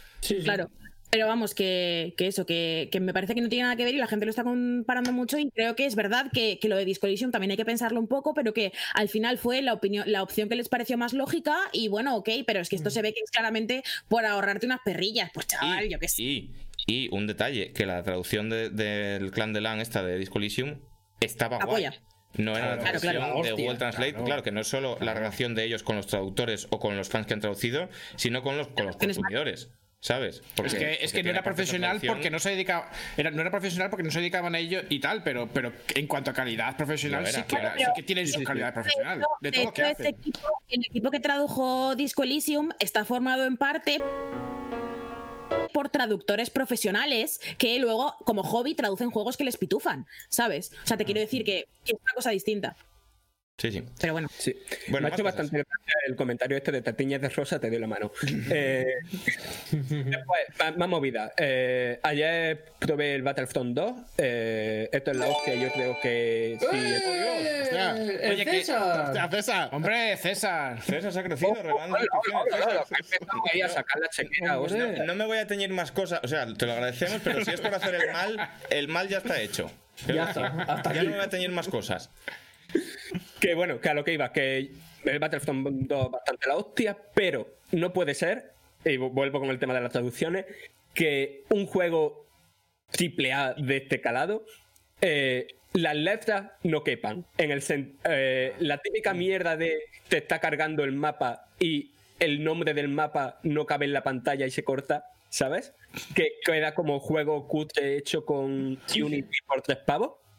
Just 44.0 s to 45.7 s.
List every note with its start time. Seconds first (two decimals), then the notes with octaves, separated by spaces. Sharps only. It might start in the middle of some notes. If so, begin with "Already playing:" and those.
Already playing: C#4 A#4 C#5
44.32 B2
44.72 A#3
45.11 A#3
45.51 E4 A#4 C#5